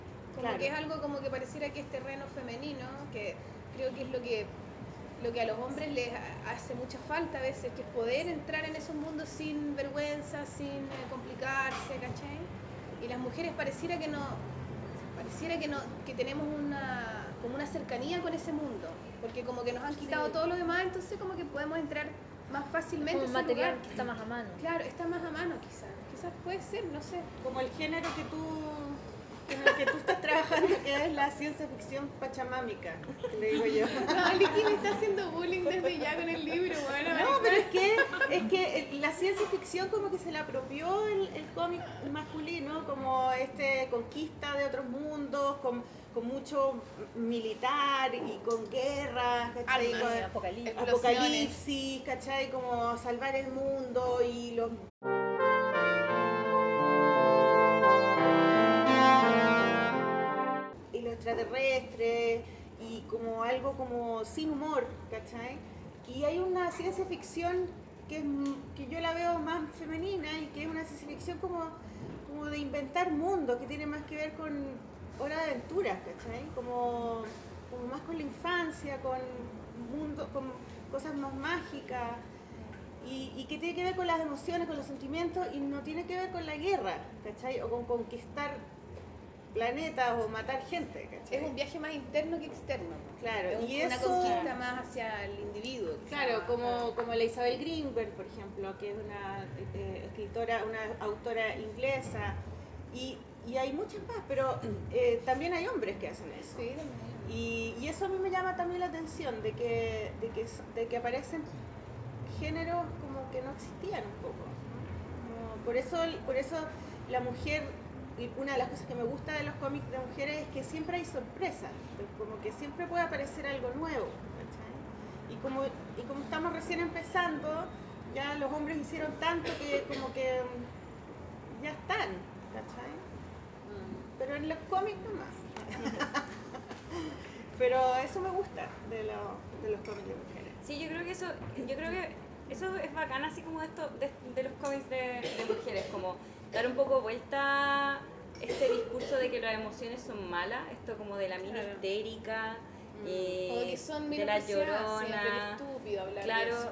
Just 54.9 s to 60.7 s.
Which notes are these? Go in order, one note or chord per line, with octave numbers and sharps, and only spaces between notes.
C3 G3 G4 A#4
A#2 G3 A4 C5
A2 F3 A3 A#4 D5
A#2 F3 A3 A4 C5
A2 E3 A3 A4 C5
D3 F3 A3
C3 E3 A3
A2 E3 A3
A2 G3 A4 C5
C3 E3 G3 C4 E4
A#2 A3
A#2 A3 C4
A2 E3 A3 A#3
A2 E3 G3
C3 F3 A3 C4
D3 G3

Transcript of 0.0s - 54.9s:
como que es algo como que pareciera que es terreno femenino, que creo que es lo que lo que a los hombres les hace mucha falta a veces, que es poder entrar en esos mundos sin vergüenza, sin eh, complicarse, ¿cachai? Y las mujeres pareciera que no, pareciera que no, que tenemos una, como una cercanía con ese mundo, porque como que nos han quitado todo lo demás, entonces como que podemos entrar más fácilmente. Como material que está más a mano. Claro, está más a mano quizás, quizás puede ser, no sé. Como el género que tú en el que tú estás trabajando, que es la ciencia ficción pachamámica, le digo yo. No, Liki me está haciendo bullying desde ya con el libro, bueno. No, pero es que, es que la ciencia ficción como que se la apropió el, el cómic masculino, como este conquista de otros mundos, con, con mucho militar y con guerras, ¿cachai? apocalipsis. apocalipsis, ¿cachai? Como salvar el mundo y los,